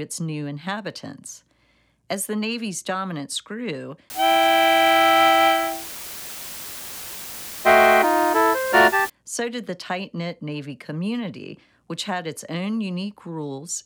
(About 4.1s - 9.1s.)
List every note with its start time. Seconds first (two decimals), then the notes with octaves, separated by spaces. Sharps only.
4.17 E4 G5
7.66 A3 F#4 D#5 E5 G5 C6
8.02 D#4 F4
8.34 E4 A4
8.54 C5
8.73 A3 F4 F#4 D5 A#5 F6
8.93 G4 A5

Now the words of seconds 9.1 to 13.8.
so did the tight knit Navy community, which had its own unique rules